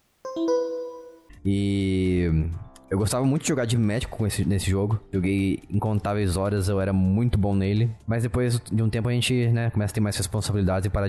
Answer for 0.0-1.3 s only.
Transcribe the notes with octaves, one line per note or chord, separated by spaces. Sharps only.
C5
E4
B4